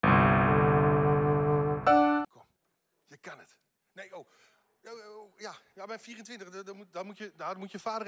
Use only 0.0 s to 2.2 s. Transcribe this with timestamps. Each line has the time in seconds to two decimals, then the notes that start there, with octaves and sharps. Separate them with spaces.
0.03 G1 C2
0.40 D3
1.87 D4 D5 F#5 E6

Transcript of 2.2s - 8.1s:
Je kan het. Nee, oh. Oh, oh, Ja, ja bij 24, dan- dan moet, moet je, dan moet je vader